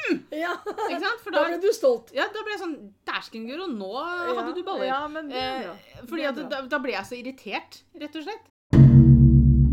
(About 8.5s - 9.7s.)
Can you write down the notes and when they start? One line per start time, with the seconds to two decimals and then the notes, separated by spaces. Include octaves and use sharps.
8.73 F#1 C2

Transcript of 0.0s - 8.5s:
ja. Ikke sant? For Da da, ble du stolt. ja, da ble jeg sånn Dæsken, Guro, nå hadde du baller. Ja, men det er bra. Eh, fordi Det er at bra. da, da ble jeg så irritert, rett og slett.